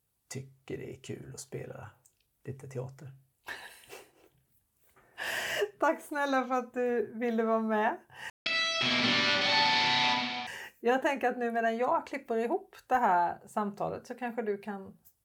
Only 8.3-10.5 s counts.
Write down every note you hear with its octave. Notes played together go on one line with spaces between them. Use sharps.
E5
B2 A#3
G3 D4
B3 A5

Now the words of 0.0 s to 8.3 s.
tycker det är kul att spela lite teater. Tack snälla för att du ville vara med.